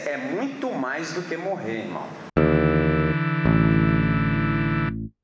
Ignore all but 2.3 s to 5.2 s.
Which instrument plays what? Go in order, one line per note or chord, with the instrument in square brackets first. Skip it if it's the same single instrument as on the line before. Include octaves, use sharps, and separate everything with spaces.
[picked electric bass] D#2 [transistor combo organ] D3 E3
[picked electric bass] A1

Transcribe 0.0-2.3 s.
É muito mais do que morrer, irmão.